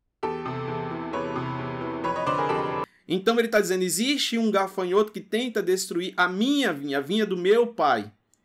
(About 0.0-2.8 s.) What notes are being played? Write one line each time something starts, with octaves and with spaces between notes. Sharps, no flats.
E2 G4 A4
C3
E2
E3
E2 B4 C#5
C3
E2
E3
F2 B4 C#5
C#5 D#5
D3 C5 D5
G#4 A#4
F2 G4 A4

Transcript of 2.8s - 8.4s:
Então ele está dizendo: existe um gafanhoto que tenta destruir a minha vinha, a vinha do meu pai.